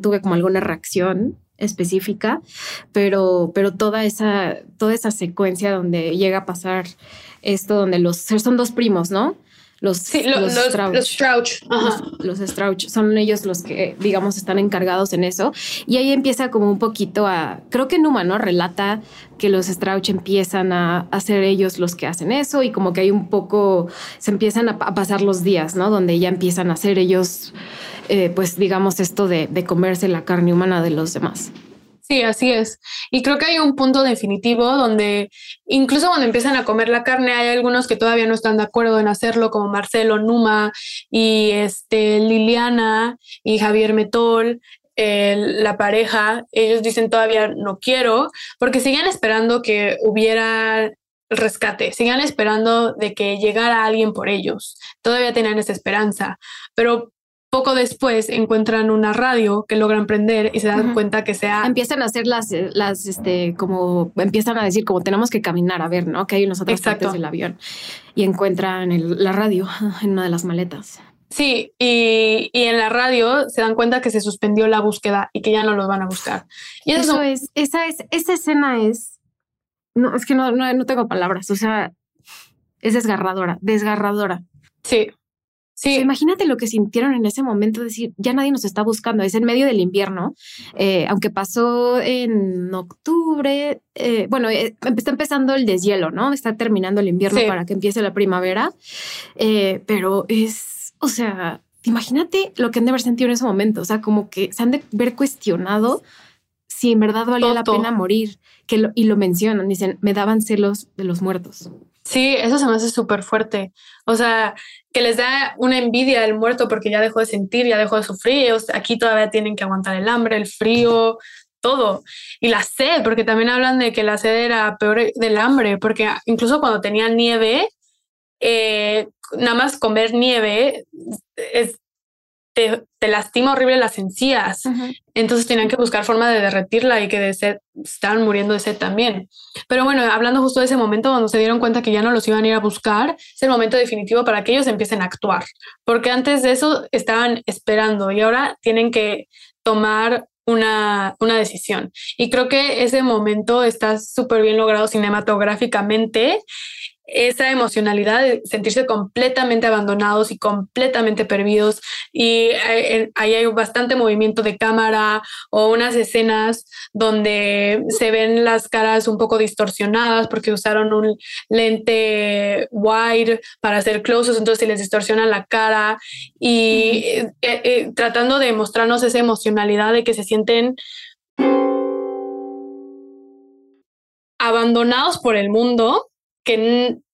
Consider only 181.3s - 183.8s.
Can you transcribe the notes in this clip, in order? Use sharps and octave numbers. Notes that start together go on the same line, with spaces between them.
C#4 F#4 G4 A4 B4 C5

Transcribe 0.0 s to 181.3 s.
tuve como alguna reacción específica, pero, pero toda esa, toda esa secuencia donde llega a pasar esto, donde los son dos primos, ¿no? Los, los, Strauch. Los, Strauch son ellos los que, digamos, están encargados en eso. Y ahí empieza como un poquito a, creo que Numa, ¿no? Relata que los Strauch empiezan a, hacer ellos los que hacen eso y como que hay un poco, se empiezan a, pasar los días, ¿no? Donde ya empiezan a hacer ellos, eh, pues digamos, esto de, de comerse la carne humana de los demás. Sí, así es. Y creo que hay un punto definitivo donde incluso cuando empiezan a comer la carne hay algunos que todavía no están de acuerdo en hacerlo, como Marcelo Numa y este, Liliana y Javier Metol, la pareja. Ellos dicen todavía no quiero porque siguen esperando que hubiera rescate, sigan esperando de que llegara alguien por ellos. Todavía tenían esa esperanza, pero poco después encuentran una radio que logran prender y se dan cuenta que sea... Empiezan a hacer las, las, este, como, empiezan a decir como tenemos que caminar a ver, ¿no? Que hay unas otras partes del avión. Y encuentran la radio en una de las maletas. Sí, y, y, en la radio se dan cuenta que se suspendió la búsqueda y que ya no los van a buscar. Y eso, es, esa es, esa escena es, no, es que no, no, no tengo palabras, o sea, es desgarradora, desgarradora. Sí. Sí. imagínate lo que sintieron en ese momento, decir, ya nadie nos está buscando, es en medio del invierno, eh, aunque pasó en octubre, eh, bueno, eh, está empezando el deshielo, ¿no? Está terminando el invierno para que empiece la primavera, pero es, o sea, imagínate lo que han de haber sentido en ese momento, o sea, como que se han de ver cuestionado si en verdad valía la pena morir, que y lo mencionan, dicen, me daban celos de los muertos. Sí, eso se me hace súper fuerte. O sea, que les da una envidia al muerto porque ya dejó de sentir, ya dejó de sufrir. aquí todavía tienen que aguantar el hambre, el frío, todo. Y la sed, porque también hablan de que la sed era peor del hambre, porque incluso cuando tenían nieve, eh, nada más comer nieve es te, lastima horrible las encías. Entonces tenían que buscar forma de derretirla y que de sed estaban muriendo de sed también. Pero bueno, hablando justo de ese momento cuando se dieron cuenta que ya no los iban a ir a buscar, es el momento definitivo para que ellos empiecen a actuar. Porque antes de eso estaban esperando y ahora tienen que tomar una, una decisión. Y creo que ese momento está súper bien logrado cinematográficamente esa emocionalidad de sentirse completamente abandonados y completamente perdidos. Y eh, ahí hay bastante movimiento de cámara o unas escenas donde se ven las caras un poco distorsionadas porque usaron un lente wide para hacer closes, entonces se les distorsiona la cara. Y eh, eh, tratando de mostrarnos esa emocionalidad de que se sienten